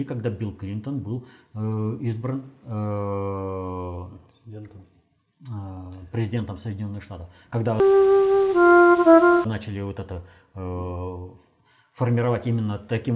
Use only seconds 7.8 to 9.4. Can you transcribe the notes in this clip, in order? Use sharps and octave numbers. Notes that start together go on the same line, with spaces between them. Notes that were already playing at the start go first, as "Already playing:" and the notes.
Already playing: G4
F4
F4
E4
F4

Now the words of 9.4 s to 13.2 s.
начали вот это э, формировать именно таким